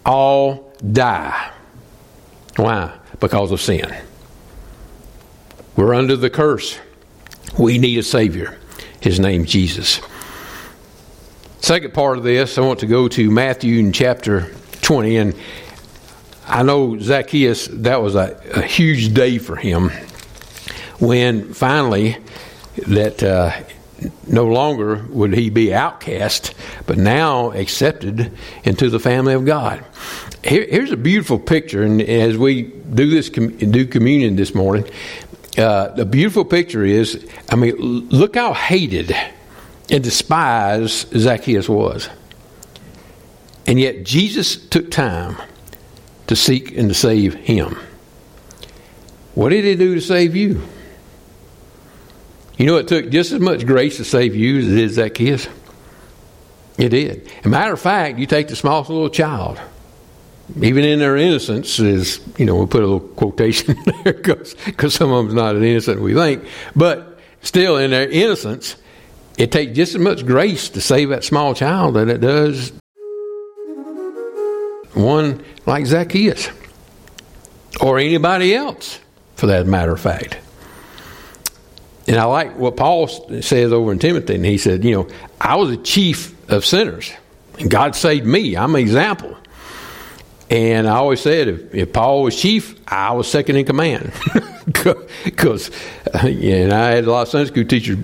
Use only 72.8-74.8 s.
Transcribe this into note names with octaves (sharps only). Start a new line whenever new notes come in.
G#4
G#4
D#4
C#4
D#4
F#4
A#4
G#4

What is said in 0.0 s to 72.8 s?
all die. Why? Because of sin. We're under the curse. We need a Savior. His name Jesus. Second part of this, I want to go to Matthew in chapter 20. And I know Zacchaeus, that was a, a huge day for him when finally that uh, no longer would he be outcast, but now accepted into the family of God. Here, here's a beautiful picture, and as we do this do communion this morning, uh, the beautiful picture is, I mean, look how hated and despised Zacchaeus was. And yet Jesus took time to seek and to save him. What did he do to save you? You know, it took just as much grace to save you as it did Zacchaeus. It did. As a matter of fact, you take the smallest little child, even in their innocence, is, you know, we'll put a little quotation there because some of them's not as innocent as we think, but still in their innocence, it takes just as much grace to save that small child that it does